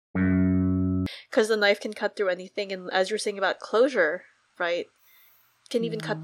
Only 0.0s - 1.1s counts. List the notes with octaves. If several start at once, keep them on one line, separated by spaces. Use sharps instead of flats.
F#2